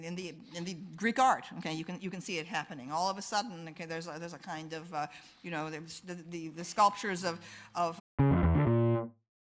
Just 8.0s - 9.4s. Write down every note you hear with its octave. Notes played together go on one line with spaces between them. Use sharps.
C#3
F2
E2
D3
A#2